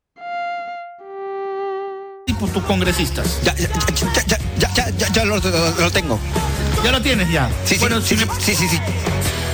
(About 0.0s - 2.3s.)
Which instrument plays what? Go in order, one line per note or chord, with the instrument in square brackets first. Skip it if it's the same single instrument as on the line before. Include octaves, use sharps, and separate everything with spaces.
[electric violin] F5
G4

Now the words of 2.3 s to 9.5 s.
y por tus congresistas. Ya, ya, ya, ya, ya, lo, lo- lo tengo. Ya lo tienes ya. Sí, sí, bueno, sí, si, sí, me, sí, sí, sí.